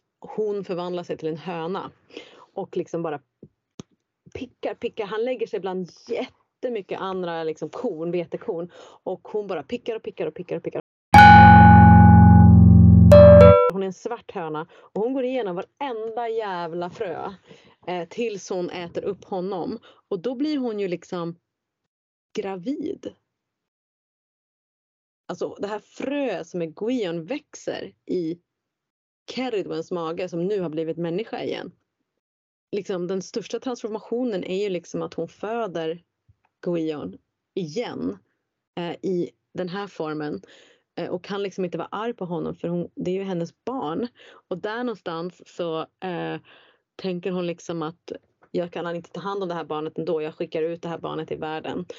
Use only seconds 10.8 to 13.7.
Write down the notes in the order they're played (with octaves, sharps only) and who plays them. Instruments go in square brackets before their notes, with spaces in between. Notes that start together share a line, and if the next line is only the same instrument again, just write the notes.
[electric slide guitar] F2 A2 G5 [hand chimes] G#5 F#6
[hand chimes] D5
B4